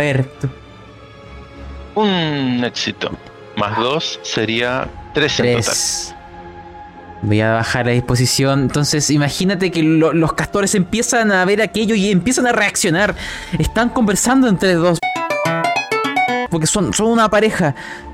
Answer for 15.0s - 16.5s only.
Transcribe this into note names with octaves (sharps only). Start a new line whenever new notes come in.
F#5
E4
D5
E3
F5
G#5
A4
C#4
F#5
B3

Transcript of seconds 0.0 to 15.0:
ver. Un éxito más dos sería tres, en total. 3. Voy a bajar la disposición. Entonces, imagínate que lo- los castores empiezan a ver aquello y empiezan a reaccionar. Están conversando entre dos